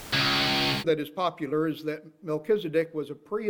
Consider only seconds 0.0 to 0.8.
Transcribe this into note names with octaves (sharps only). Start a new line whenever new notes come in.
C#2